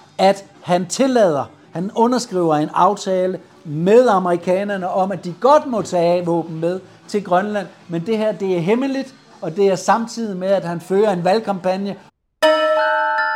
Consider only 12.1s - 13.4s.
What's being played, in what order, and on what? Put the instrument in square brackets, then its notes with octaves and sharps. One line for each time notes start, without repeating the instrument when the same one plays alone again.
[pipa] D#4 D#5 [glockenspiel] E6 A6 F#7
[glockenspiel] A5 F#6 G6
F6 A6